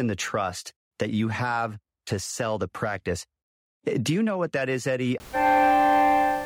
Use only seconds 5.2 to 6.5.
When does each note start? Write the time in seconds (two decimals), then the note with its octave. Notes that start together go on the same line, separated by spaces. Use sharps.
5.34 D4 C5 G5 A5